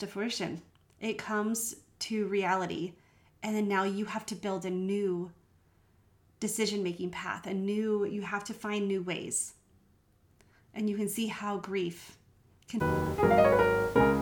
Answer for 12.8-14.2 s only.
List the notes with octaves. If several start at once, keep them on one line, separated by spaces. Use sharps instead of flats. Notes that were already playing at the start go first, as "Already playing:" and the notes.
Already playing: F1 D#2 D#3 F#3 B4
G#4
G#1 G#2 F#3 A#4
F5
D#5
C#5
B4
A#4
C#2 C#3 G#3 A#4